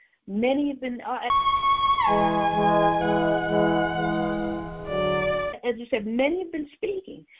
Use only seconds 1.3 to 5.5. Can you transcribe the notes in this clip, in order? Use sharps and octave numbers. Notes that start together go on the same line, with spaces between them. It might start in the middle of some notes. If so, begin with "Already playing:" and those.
Already playing: C#6
C#6
E3 G#3 G#5
E3 G#3
E3 G#3 F#5
E3 G#3
E3 G#3
D3 F#3 D5